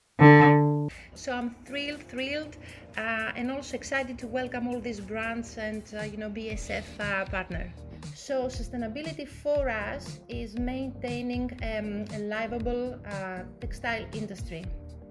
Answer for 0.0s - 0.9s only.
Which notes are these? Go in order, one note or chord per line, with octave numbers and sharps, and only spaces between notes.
D3